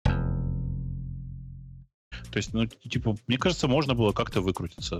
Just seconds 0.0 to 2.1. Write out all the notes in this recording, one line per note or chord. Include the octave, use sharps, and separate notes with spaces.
F1 E2